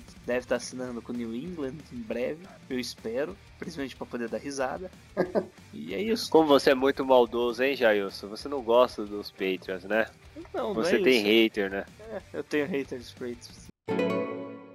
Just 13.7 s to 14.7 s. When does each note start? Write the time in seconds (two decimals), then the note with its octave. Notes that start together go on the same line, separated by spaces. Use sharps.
13.88 A2 F#3 A3 C#4 E4 A4
13.99 B4
14.10 C#5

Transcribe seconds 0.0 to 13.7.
deve estar assinando com o New England em breve, eu espero. Principalmente para poder dar risada. E é isso. Como você é muito maldoso, hein, Jailson? Você não gosta dos Patriots, né? Não, não Você é tem isso. hater, né? É, eu tenho haters Patriots.